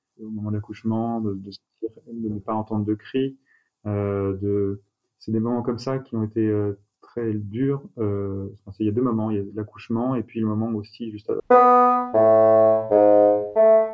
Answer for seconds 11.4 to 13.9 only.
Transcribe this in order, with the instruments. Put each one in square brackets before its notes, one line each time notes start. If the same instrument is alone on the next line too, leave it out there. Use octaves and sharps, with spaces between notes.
[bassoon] B3
A2
G#2
A3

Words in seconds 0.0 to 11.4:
au moment de l'accouchement, de, de, de, ne pas entendre de cris. Euh, de, c'est des moments comme ça qui ont été euh, très durs. Euh, il y a deux moments, il y a l'accouchement et puis le moment aussi juste,